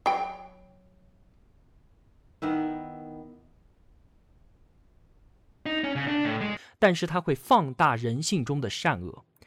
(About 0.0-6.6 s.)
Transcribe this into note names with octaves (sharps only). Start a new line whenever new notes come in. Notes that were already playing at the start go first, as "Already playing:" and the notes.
F#3 G5
D#3 B3 E4
D#4
C#4
C#3
D4
A2
G#3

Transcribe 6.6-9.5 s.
但是它会放大人性中的善恶。